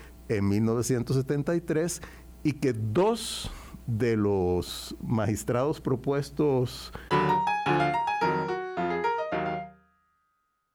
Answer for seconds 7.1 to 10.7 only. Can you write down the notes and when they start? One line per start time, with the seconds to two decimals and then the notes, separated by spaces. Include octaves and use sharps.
7.11 D#2 D3 F#3 B5
7.29 A#5
7.47 G#5
7.66 D2 D3 F3 G#5
7.80 F5
7.94 A#5
8.07 G#5
8.21 F2 D#3 F#3 A#4
8.48 F#4
8.77 F2 F3 F4
8.90 G#4
9.04 A#4
9.18 D#5
9.32 D#2 D#3 F#3 F5
9.46 F5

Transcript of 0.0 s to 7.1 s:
en 1973 y que dos de los magistrados propuestos